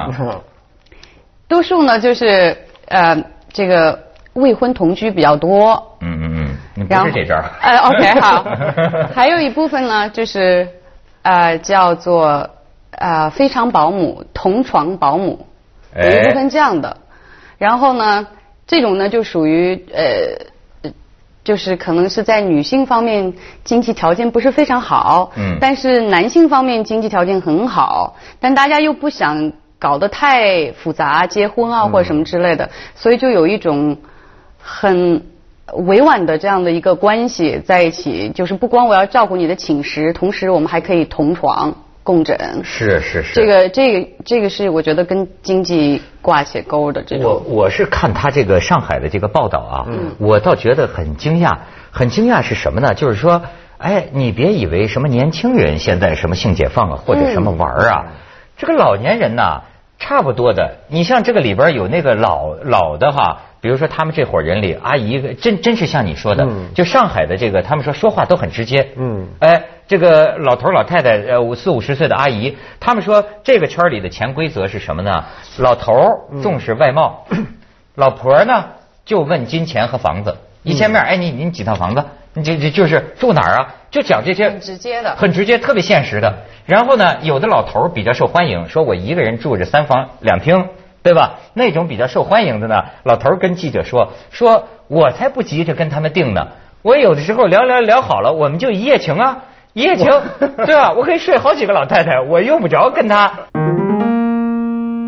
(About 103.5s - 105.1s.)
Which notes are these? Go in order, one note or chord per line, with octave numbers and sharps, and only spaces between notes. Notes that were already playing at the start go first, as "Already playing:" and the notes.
D#3
F3
G3
G#3
A#3